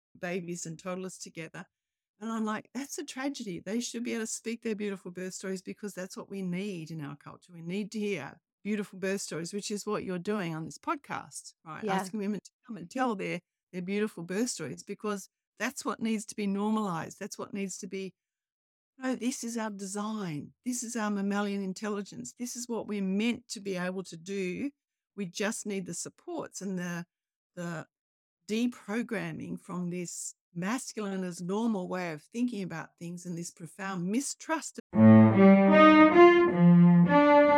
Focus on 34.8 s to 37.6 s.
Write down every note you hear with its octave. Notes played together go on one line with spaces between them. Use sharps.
A2
G3
D#4
F4
F3
D4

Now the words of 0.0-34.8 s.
babies and toddlers together. And I'm like, that's a tragedy. They should be able to speak their beautiful birth stories because that's what we need in our culture. We need to hear beautiful birth stories, which is what you're doing on this podcast, right? Yeah. Asking women to come and tell their their beautiful birth stories because that's what needs to be normalized. That's what needs to be. No, this is our design. This is our mammalian intelligence. This is what we're meant to be able to do. We just need the supports and the the deprogramming from this masculine as normal way of thinking about things and this profound mistrust